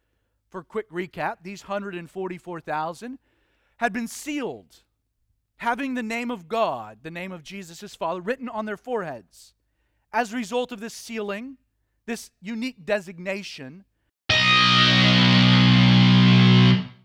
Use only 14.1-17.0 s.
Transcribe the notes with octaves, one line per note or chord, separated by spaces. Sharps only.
B1 D#5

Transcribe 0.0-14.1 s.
For a quick recap, these 144,000 had been sealed, having the name of God, the name of Jesus, his Father, written on their foreheads. As a result of this sealing, this unique designation,